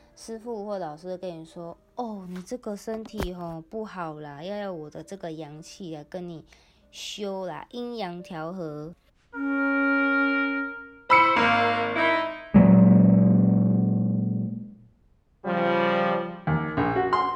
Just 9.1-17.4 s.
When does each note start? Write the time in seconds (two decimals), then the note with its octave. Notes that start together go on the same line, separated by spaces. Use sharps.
9.34 C#4 A#4
11.10 E4 C5 B5 E6 C#7
11.36 G#1 A#3
11.96 D#4 E4
12.54 A#2 F#3 G#3
15.44 C#3 F3 G3
16.47 D#2
16.77 A#1
16.96 F#4
17.13 C6